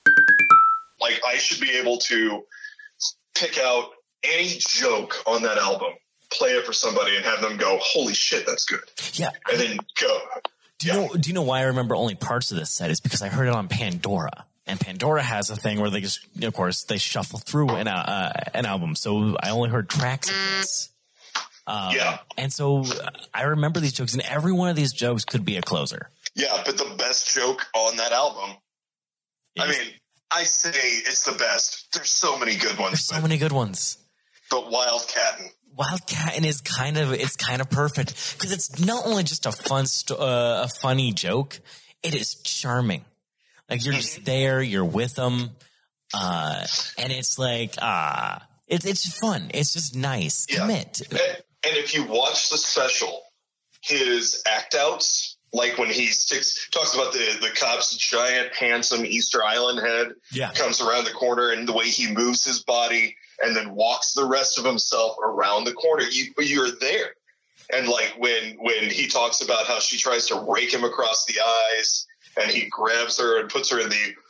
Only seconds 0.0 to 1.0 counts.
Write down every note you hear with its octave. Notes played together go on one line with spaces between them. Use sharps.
G6
G6
G#6
D7
E6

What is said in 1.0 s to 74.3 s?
Like I should be able to pick out any joke on that album, play it for somebody, and have them go, "Holy shit, that's good," Yeah. and then go. Do you Yeah. know? Do you know why I remember only parts of this set? Is because I heard it on Pandora, and Pandora has a thing where they just, of course, they shuffle through an uh, an album. So I only heard tracks of this. Um, Yeah. And so uh, I remember these jokes, and every one of these jokes could be a closer. Yeah, but the best joke on that album. I mean, I say it's the best. There's so many good ones, there's so but, many good ones. but Wildcatting. Wildcat is kind of it's kind of perfect because it's not only just a fun uh, a funny joke, it is charming. Like you're just there, you're with them, uh, and it's like ah, it's it's fun. It's just nice. Yeah. Commit. And, and if you watch the special, his act outs, like when he sticks, talks about the, the cop's giant, handsome Easter Island head Yeah. comes around the corner and the way he moves his body and then walks the rest of himself around the corner, you, you're there. And like when, when he talks about how she tries to rake him across the eyes and he grabs her and puts her in the